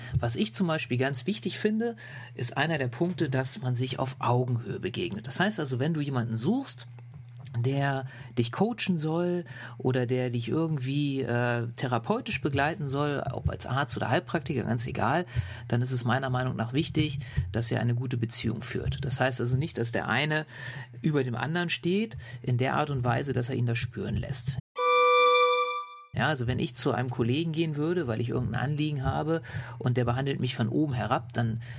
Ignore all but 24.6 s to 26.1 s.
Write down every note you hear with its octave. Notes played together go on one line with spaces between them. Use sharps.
B4 D6